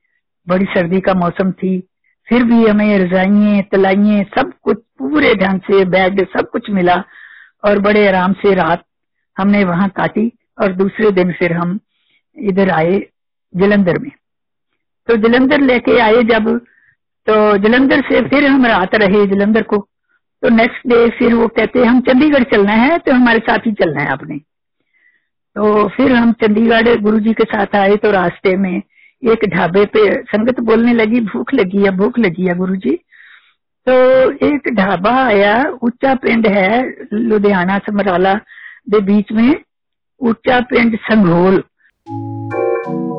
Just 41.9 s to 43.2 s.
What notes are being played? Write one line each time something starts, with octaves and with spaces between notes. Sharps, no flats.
A2 C#4
F4 F#4 A#4 C5 D5 G5
D#3 F#3 B3 E4